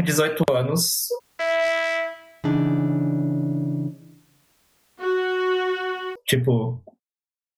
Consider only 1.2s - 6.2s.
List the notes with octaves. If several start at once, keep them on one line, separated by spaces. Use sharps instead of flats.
E4 E5
C#3 E3 D4 D#4
F#4